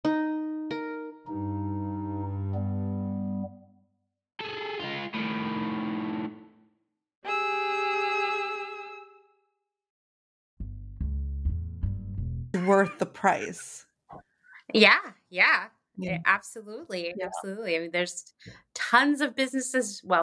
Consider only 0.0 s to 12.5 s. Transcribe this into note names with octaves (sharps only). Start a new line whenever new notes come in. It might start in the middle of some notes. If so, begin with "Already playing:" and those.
D#4
A#4
G2 D#4
G3 B3
G#4 A4
G#3 F4
A2 D#3
G4 G#4 E6
G1
C#2
E2 A2
F#1 G2
E1